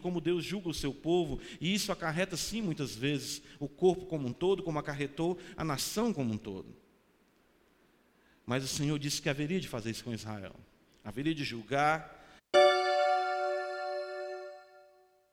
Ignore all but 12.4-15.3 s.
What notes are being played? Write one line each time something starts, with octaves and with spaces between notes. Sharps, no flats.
F#4 D5 F#5 F6 A6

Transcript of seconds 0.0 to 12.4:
como Deus julga o seu povo, e isso acarreta, sim, muitas vezes, o corpo como um todo, como acarretou a nação como um todo. Mas o Senhor disse que haveria de fazer isso com Israel, haveria de julgar